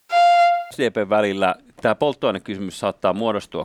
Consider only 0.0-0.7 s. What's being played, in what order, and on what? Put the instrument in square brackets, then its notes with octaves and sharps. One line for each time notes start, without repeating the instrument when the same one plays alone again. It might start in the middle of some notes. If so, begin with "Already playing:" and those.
[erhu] F5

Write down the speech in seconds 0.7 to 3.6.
SDP välillä tämä polttoainekysymys saattaa muodostua,